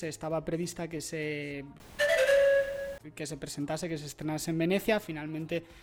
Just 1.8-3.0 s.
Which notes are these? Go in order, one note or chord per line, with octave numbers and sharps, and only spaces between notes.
D5
E5
C5
C#5